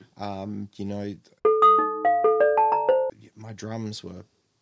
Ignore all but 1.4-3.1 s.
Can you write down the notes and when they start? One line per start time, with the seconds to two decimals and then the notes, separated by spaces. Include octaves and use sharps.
1.45 A4
1.62 D#6
1.79 D#4
2.05 F5
2.24 A4
2.40 D5
2.57 A5
2.72 A#5
2.89 C5